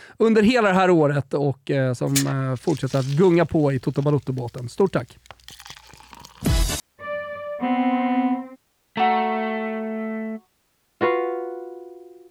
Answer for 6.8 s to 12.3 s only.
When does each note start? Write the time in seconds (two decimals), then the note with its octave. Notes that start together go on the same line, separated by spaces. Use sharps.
7.02 D5
7.62 B3 C4
8.97 A3 F#4 A#5
11.01 F4 F#4 B4 F5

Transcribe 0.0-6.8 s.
under hela det här året och som fortsätter att gunga på i Toto Balotto-båten. Stort tack!